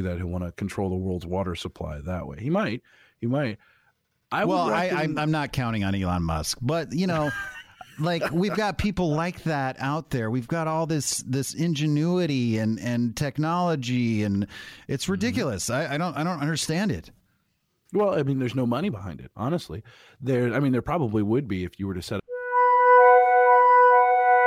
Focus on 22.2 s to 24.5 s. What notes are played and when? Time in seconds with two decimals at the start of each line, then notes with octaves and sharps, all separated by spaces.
22.29 B4
22.53 B5
22.75 B4
22.99 F#5
23.22 B4
23.45 B5
23.67 B4
23.91 F#5
24.14 B4